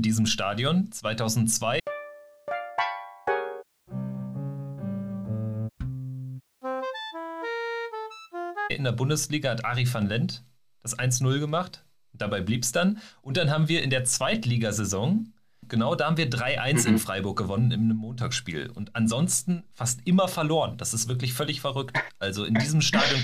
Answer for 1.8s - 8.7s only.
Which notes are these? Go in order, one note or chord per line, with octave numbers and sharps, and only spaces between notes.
D5
D5 F5
F5 G5 A5 B5 C#6
G4 G#4 A#4 C#5 F#5 G#5
C3 G3
C#3
A2 G3
A2
C3
C4
C5
A5
E4
A#4
A4
E6
F4
G#4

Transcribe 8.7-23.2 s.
in der Bundesliga hat Ari van Lent das 1-0 gemacht. Dabei blieb es dann. Und dann haben wir in der Zweitligasaison, genau da haben wir 3-1 mhm. in Freiburg gewonnen im Montagsspiel. Und ansonsten fast immer verloren. Das ist wirklich völlig verrückt. Also in diesem Stadion